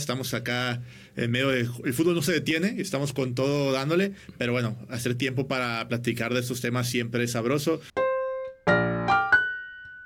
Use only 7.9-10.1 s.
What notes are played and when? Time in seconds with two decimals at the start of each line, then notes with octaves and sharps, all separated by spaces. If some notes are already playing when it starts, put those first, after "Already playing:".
7.97 C5
8.67 A#1 D5 F6 A#6
9.08 G5 D6 F6
9.32 F#6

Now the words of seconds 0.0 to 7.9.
Estamos acá en medio de... El fútbol no se detiene. Estamos con todo dándole. Pero bueno, hacer tiempo para platicar de estos temas siempre es sabroso.